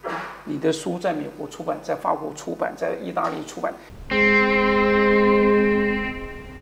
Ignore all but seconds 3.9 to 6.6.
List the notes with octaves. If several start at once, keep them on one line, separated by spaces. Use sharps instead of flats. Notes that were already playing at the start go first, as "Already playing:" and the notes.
G#3 C4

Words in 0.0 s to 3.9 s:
你的书在美国出版，在法国出版，在意大利出版，